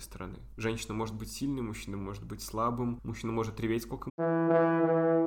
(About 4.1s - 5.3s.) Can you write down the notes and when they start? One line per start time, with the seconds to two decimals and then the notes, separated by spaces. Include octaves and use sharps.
4.19 E3
4.50 E3
4.83 E3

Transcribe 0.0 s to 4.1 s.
стороны. Женщина может быть сильной, мужчина может быть слабым, мужчина может реветь сколько